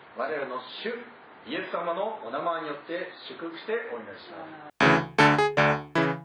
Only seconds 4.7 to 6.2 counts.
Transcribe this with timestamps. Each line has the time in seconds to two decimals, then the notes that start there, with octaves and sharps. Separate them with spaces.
4.80 D2 C#3 E3
5.18 D2 D3 A4
5.38 G#4
5.57 D2 D3 D4
5.95 C#3 E3 E4